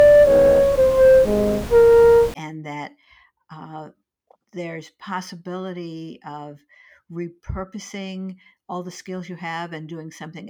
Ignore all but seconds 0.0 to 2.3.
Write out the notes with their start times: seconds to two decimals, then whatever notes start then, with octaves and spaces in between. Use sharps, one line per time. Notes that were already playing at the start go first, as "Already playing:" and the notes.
Already playing: D5
0.25 D#3 G#3 B3 D#4 C#5
0.75 C5
1.23 C3 D#3 G#3
1.71 A#4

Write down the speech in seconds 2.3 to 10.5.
and that uh, there's possibility of repurposing all the skills you have and doing something